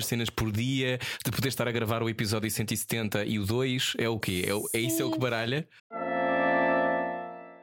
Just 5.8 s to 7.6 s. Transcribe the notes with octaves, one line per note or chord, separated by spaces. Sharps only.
F2 A#3 C#4 D4 E5 A5